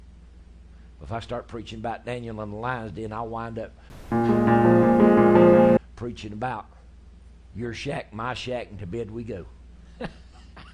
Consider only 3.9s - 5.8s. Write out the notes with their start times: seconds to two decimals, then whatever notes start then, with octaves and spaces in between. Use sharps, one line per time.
4.11 A#2
4.29 G#3
4.47 A#2
4.64 F3
4.83 A#2
5.00 G#3
5.17 A#2
5.35 F3
5.53 A#2